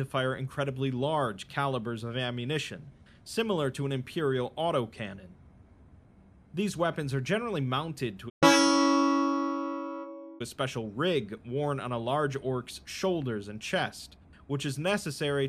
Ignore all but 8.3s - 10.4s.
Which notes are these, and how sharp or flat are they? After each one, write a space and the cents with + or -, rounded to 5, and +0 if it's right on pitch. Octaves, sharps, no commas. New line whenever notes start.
C#4 +10 E4 -20